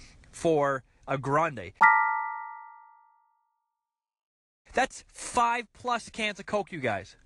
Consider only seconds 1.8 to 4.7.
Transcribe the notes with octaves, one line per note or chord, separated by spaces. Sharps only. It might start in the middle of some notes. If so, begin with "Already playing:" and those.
A5 A#5 D6 F6 A#6 B6